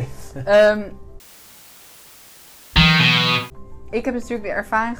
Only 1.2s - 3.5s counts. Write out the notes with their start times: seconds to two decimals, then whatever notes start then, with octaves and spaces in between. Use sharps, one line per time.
2.77 D#3 E3 F#3
3.00 B2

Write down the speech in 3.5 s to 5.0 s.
ik heb natuurlijk de ervaring